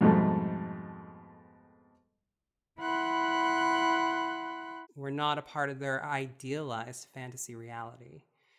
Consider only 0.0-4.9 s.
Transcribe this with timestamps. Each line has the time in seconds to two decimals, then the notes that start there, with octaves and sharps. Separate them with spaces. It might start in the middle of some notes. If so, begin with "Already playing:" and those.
0.01 F2 G#2 B2 G3 A3
2.79 E4 F#5 B5 C6 F#6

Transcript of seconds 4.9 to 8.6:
We're not a part of their idealized fantasy reality.